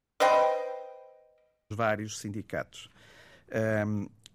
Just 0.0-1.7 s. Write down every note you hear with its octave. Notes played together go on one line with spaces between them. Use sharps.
B4 C5 D#5 G5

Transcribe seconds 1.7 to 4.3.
vários sindicatos. Um,